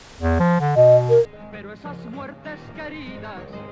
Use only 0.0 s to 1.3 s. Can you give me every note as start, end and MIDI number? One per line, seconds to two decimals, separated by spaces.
0.20 0.38 40
0.40 0.59 53
0.60 0.73 50
0.76 1.17 47
0.76 0.97 75
1.09 1.19 70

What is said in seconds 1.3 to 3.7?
Pero esas muertes queridas